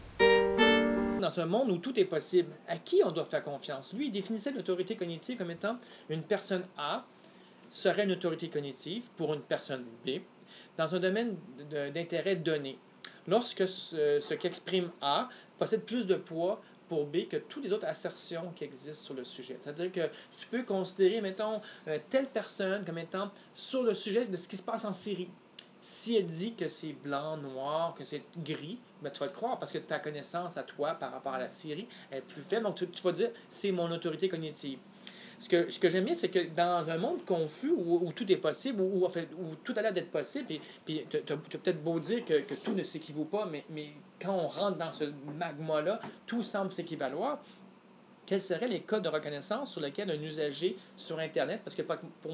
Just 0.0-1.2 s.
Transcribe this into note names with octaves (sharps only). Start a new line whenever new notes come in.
G3 A#4
A#3 D4 A4
G3